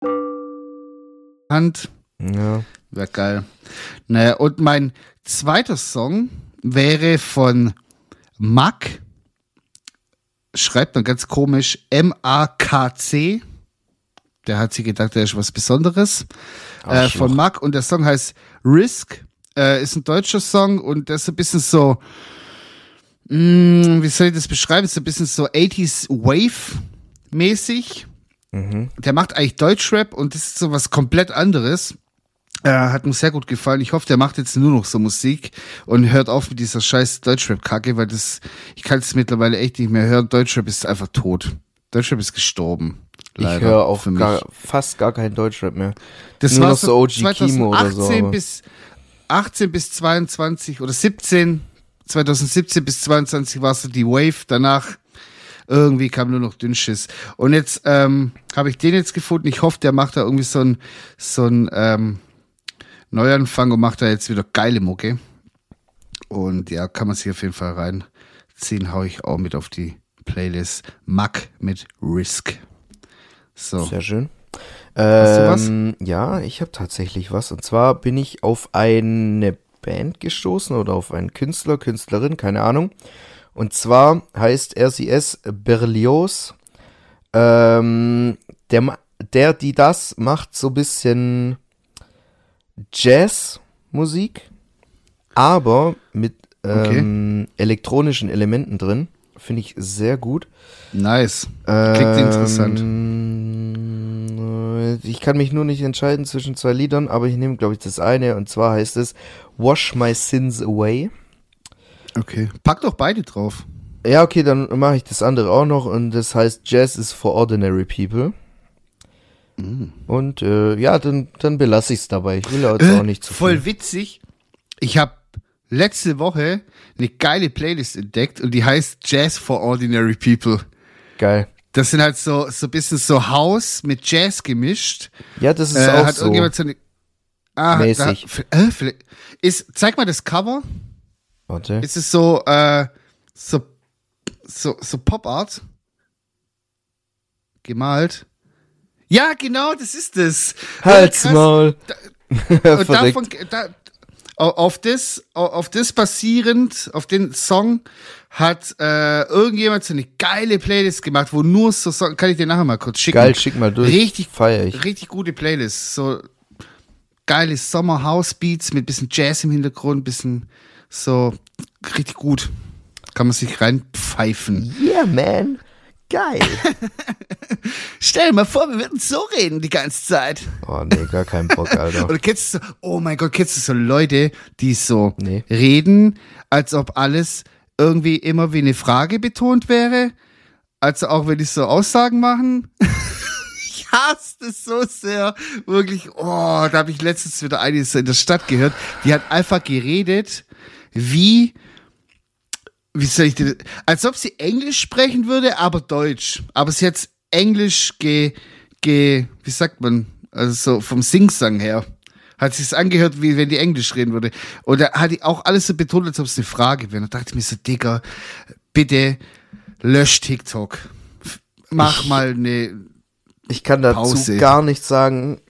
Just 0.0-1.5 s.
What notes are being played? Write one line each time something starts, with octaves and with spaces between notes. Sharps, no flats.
D4 B4 D6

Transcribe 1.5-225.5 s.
Hand. Ja. Wäre geil. Naja, und mein zweiter Song wäre von Mack. Schreibt man ganz komisch M-A-K-C. Der hat sich gedacht, der ist was Besonderes. Äh, von Mack und der Song heißt Risk. Äh, ist ein deutscher Song und der ist so ein bisschen so, mh, wie soll ich das beschreiben? Ist so ein bisschen so 80s Wave mäßig. Der macht eigentlich Deutschrap und das ist so was komplett anderes. Äh, hat mir sehr gut gefallen. Ich hoffe, der macht jetzt nur noch so Musik und hört auf mit dieser scheiß Deutschrap-Kacke, weil das, ich kann es mittlerweile echt nicht mehr hören. Deutschrap ist einfach tot. Deutschrap ist gestorben. Leider, ich höre auch gar, fast gar keinen Deutschrap mehr. Das Nur war noch so OG Kimo oder so, 2018 aber- bis 18 bis 22 oder 17, 2017 bis 22 war so die Wave. Danach irgendwie kam nur noch Dünnschiss. Und jetzt ähm, habe ich den jetzt gefunden. Ich hoffe, der macht da irgendwie so ein so ähm, Neuanfang und macht da jetzt wieder geile Mucke. Und ja, kann man sich auf jeden Fall reinziehen. Hau ich auch mit auf die Playlist. Mack mit Risk. So. Sehr schön. Ähm, Ja, ich habe tatsächlich was. Und zwar bin ich auf eine Band gestoßen oder auf einen Künstler, Künstlerin, keine Ahnung. Und zwar heißt RCS Berlioz. Ähm, der, der, die das macht, so bisschen Jazzmusik, aber mit ähm, elektronischen Elementen drin. Finde ich sehr gut. Nice. Klingt interessant. Ähm, Ich kann mich nur nicht entscheiden zwischen zwei Liedern, aber ich nehme, glaube ich, das eine. Und zwar heißt es Wash My Sins Away. Okay. Pack doch beide drauf. Ja, okay, dann mache ich das andere auch noch. Und das heißt Jazz is for Ordinary People. Und äh, ja, dann, dann belasse ich es dabei. Ich will jetzt auch nicht zu Äh, Voll viel. witzig. Ich habe letzte Woche eine geile Playlist entdeckt und die heißt Jazz for Ordinary People. Geil. Das sind halt so so ein bisschen so House mit Jazz gemischt. Ja, das ist Äh, auch hat so. irgendjemand so eine ah, Mäßig. Da, äh, ist, zeig mal das Cover. Warte. Ist es so, äh, so, so, so Pop Art? Gemalt? Ja, genau, das ist es. Halt's. Maul. Und Verrückt. davon, da, au- auf das, au- auf das basierend, auf den Song hat äh, irgendjemand so eine geile Playlist gemacht, wo nur so Song, kann ich dir nachher mal kurz schicken. Geil, schick mal durch. Richtig, Feier ich. richtig gute Playlist. So geile Sommer House Beats mit bisschen Jazz im Hintergrund, bisschen so richtig gut. Kann man sich reinpfeifen. Yeah, man. Geil. Stell dir mal vor, wir würden so reden die ganze Zeit. Oh, nee, gar keinen Bock, Alter. Oder kennst du so, oh mein Gott, kennst du so Leute, die so Nee. reden, als ob alles irgendwie immer wie eine Frage betont wäre? Also auch wenn die so Aussagen machen? ich hasse das so sehr. Wirklich, oh, da habe ich letztens wieder eine in der Stadt gehört, die hat einfach geredet, wie, wie soll ich denn, als ob sie Englisch sprechen würde, aber Deutsch. Aber sie hat Englisch ge, ge, wie sagt man, also so vom Singsang her. Hat sich's angehört, wie wenn die Englisch reden würde. Und da hat die auch alles so betont, als ob es eine Frage wäre. Und da dachte ich mir so, Digga, bitte lösch TikTok. Mach mal eine, Ich kann dazu Pause. gar nichts sagen,